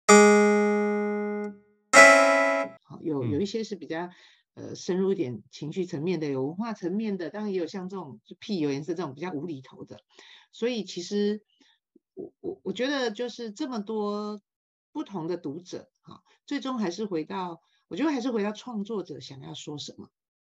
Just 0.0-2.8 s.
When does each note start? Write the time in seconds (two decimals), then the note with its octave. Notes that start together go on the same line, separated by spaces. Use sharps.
0.09 G#3 D6
1.94 C4 C#4 E4 B4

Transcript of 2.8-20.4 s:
好，有有一些是比较呃深入一点情绪层面的，有文化层面的，当然也有像这种就屁有颜色这种比较无厘头的。所以其实。我我我觉得就是这么多不同的读者哈，最终还是回到，我觉得还是回到创作者想要说什么。